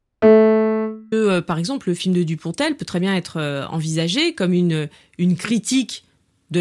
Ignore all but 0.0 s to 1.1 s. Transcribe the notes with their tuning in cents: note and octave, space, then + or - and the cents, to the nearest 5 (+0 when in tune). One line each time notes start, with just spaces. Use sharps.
A3 -10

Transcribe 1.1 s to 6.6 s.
euh, par exemple le film de Dupontel peut très bien être euh, envisagé comme une une critique de